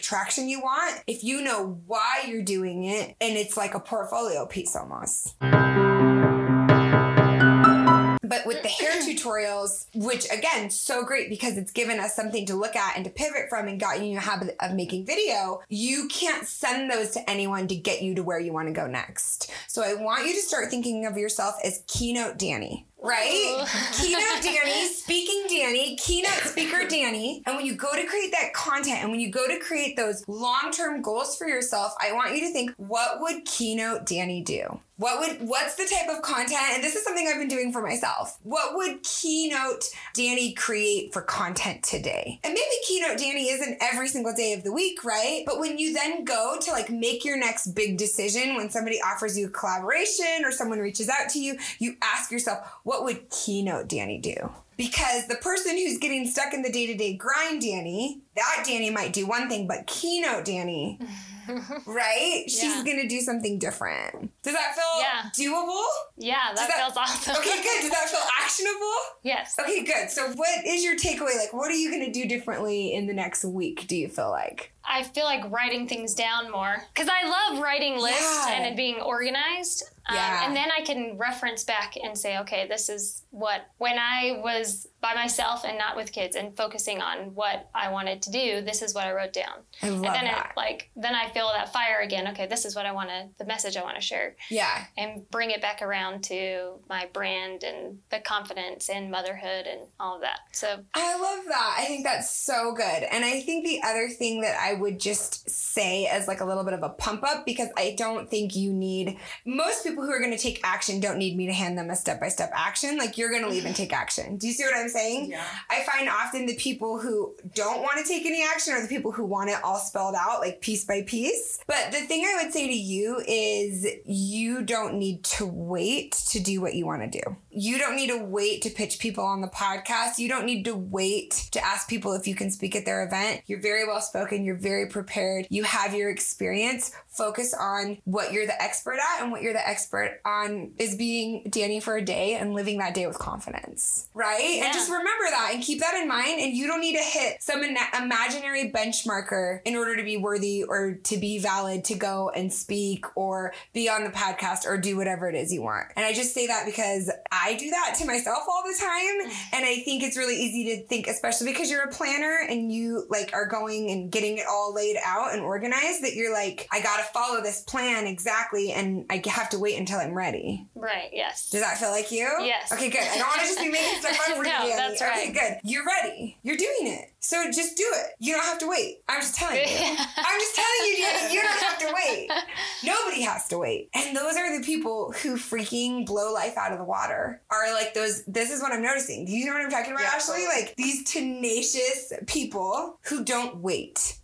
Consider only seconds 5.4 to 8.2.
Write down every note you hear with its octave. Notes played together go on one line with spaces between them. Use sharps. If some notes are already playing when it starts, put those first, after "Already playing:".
Already playing: C2 G6
C2
G3
C3
C2
C3
C2
C2
C2
C3 F#6
C3 E6
C3 B5